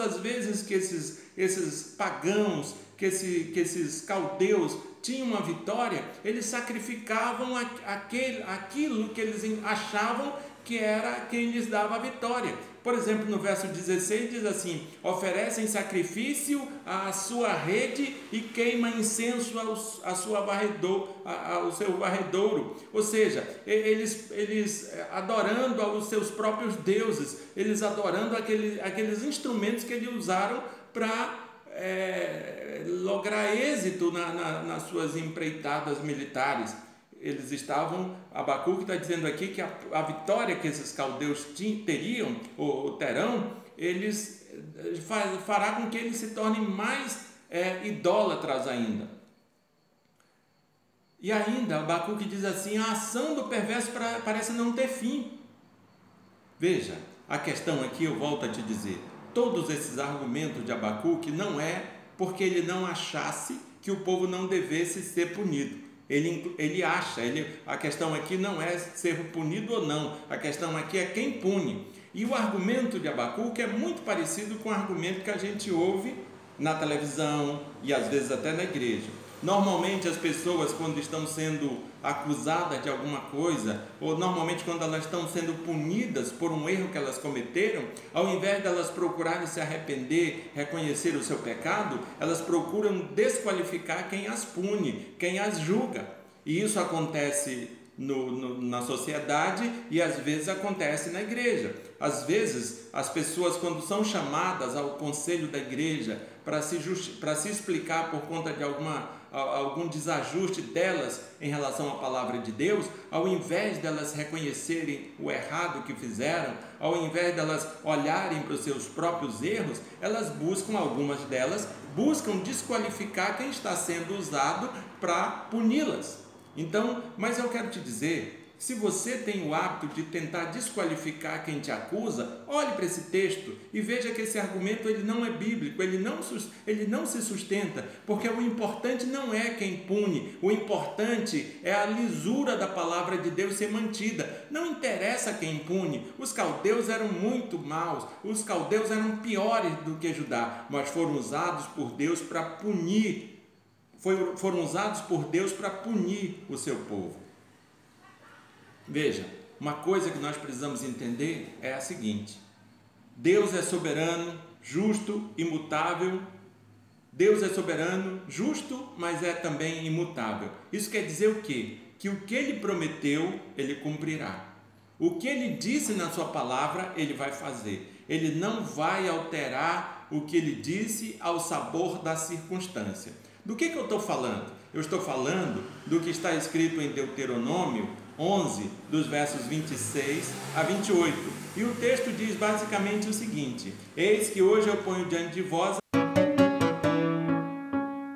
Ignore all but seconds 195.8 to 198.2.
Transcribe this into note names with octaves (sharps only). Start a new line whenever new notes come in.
E3 C#4
F#3 D4
F#3 C#4
E3 C#4
E3 D4
C#4
C#4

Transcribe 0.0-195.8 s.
as vezes que esses, esses pagãos, que, esse, que esses caldeus tinham uma vitória, eles sacrificavam aquele, aquilo que eles achavam que era quem lhes dava a vitória. Por exemplo, no verso 16 diz assim: oferecem sacrifício à sua rede e queima incenso ao, à sua ao seu varredouro. Ou seja, eles, eles eh, adorando aos seus próprios deuses, eles adorando aquele, aqueles instrumentos que eles usaram para é, lograr êxito na, na, nas suas empreitadas militares eles estavam, Abacuque está dizendo aqui que a, a, vitória que esses caldeus teriam, ou terão, eles eh, faz, fará com que eles se tornem mais é, idólatras ainda. E ainda, Abacuque diz assim: a ação do perverso parece não ter fim. Veja, a questão aqui, eu volto a te dizer: todos esses argumentos de Abacuque não é porque ele não achasse que o povo não devesse ser punido ele, ele acha, ele, a questão aqui não é ser punido ou não, a questão aqui é quem pune. E o argumento de Abacuque é muito parecido com o argumento que a gente ouve na televisão e às vezes até na igreja. Normalmente as pessoas quando estão sendo acusadas de alguma coisa, ou normalmente quando elas estão sendo punidas por um erro que elas cometeram, ao invés delas procurarem se arrepender, reconhecer o seu pecado, elas procuram desqualificar quem as pune, quem as julga. E isso acontece no, no, na sociedade e às vezes acontece na igreja. Às vezes, as pessoas, quando são chamadas ao conselho da igreja para se, para se explicar por conta de alguma, algum desajuste delas em relação à palavra de Deus, ao invés delas reconhecerem o errado que fizeram, ao invés delas olharem para os seus próprios erros, elas buscam, algumas delas, buscam desqualificar quem está sendo usado para puni-las. Então, mas eu quero te dizer, se você tem o hábito de tentar desqualificar quem te acusa, olhe para esse texto e veja que esse argumento ele não é bíblico, ele não, ele não se sustenta, porque o importante não é quem pune, o importante é a lisura da palavra de Deus ser mantida. Não interessa quem pune. Os caldeus eram muito maus, os caldeus eram piores do que Judá, mas foram usados por Deus para punir foram usados por Deus para punir o seu povo. Veja, uma coisa que nós precisamos entender é a seguinte: Deus é soberano, justo, imutável Deus é soberano, justo, mas é também imutável. Isso quer dizer o quê? Que o que ele prometeu, ele cumprirá. O que ele disse na sua palavra, ele vai fazer. Ele não vai alterar o que ele disse ao sabor da circunstância. Do que, que eu estou falando? Eu estou falando do que está escrito em Deuteronômio 11, dos versos 26 a 28. E o texto diz basicamente o seguinte: Eis que hoje eu ponho diante de vós